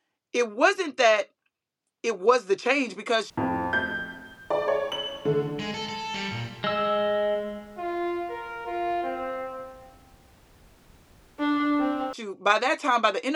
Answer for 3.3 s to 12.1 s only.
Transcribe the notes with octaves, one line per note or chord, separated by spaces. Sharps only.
F2
G6
D5
C#5
F#7
D3
G#3
A4
A4
G3
A#2
G#3 E6
F4
A#4
F4
C4
D4
C4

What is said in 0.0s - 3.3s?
it wasn't that it was the change because